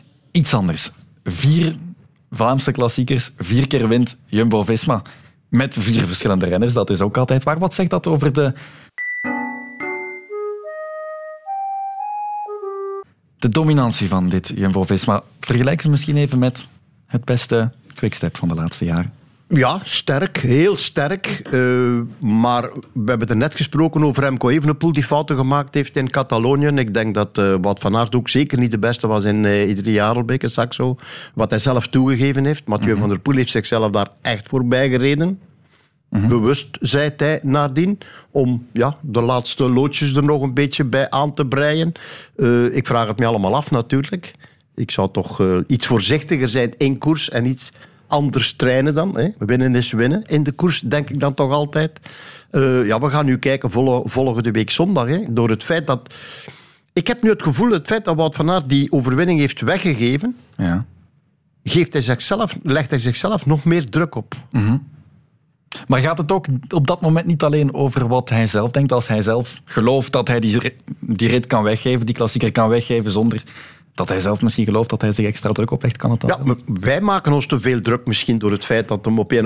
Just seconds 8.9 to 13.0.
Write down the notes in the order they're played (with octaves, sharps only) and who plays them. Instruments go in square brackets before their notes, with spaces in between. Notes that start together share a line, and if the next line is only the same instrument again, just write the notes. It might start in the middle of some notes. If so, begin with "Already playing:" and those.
[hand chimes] B6
[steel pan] B3 C#4 D4
[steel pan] D4 F#4 [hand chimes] C7
[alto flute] G#4
D#5
G5
G#5
G#4
G4